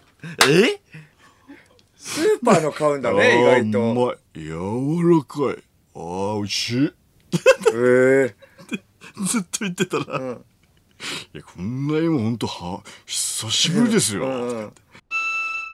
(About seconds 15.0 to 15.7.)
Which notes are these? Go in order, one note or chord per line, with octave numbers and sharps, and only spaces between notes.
E6